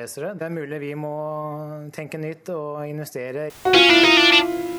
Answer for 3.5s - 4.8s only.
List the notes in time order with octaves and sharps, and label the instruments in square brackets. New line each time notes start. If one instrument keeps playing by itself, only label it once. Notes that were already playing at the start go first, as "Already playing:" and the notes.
[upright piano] F#4
[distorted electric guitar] C#4 [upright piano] F4
[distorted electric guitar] D4 [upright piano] E4
[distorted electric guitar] D#4 [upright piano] F4
[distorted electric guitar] D4
D4